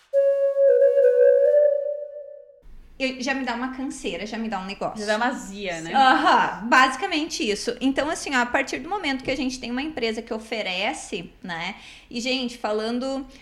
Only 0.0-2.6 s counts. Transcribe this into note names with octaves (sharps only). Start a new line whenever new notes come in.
C#5
B4
C#5
B4
C#5
D5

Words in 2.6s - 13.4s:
Eu, já me dá uma canseira, já me dá um negócio. Já dá uma zia, né? Aham, uhum, basicamente isso. Então, assim, ó, a partir do momento que a gente tem uma empresa que oferece, né? E, gente, falando.